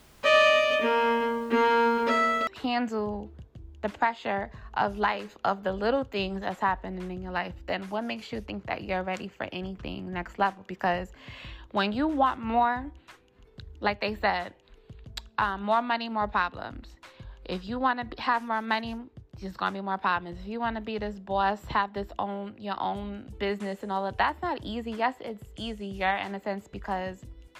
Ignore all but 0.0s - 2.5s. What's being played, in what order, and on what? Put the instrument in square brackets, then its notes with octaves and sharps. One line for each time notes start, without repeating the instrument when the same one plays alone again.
[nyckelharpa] D5 D#5
A#3
A#3
E5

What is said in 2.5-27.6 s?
handle the pressure of life, of the little things that's happening in your life, then what makes you think that you're ready for anything next level? Because when you want more, like they said, um, more money, more problems. If you want to have more money, there's gonna be more problems. If you want to be this boss, have this own your own business and all that, that's not easy. Yes, it's easier in a sense because